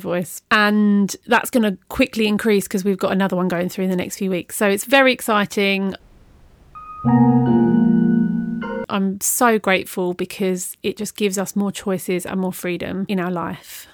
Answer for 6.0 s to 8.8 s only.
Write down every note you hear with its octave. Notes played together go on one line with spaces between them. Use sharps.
D#6
C3 A#3 B3 F#5 G#5 A#5
F3 G#3 A#3 F4 F#6
A#4 C5 C6 F6 F#6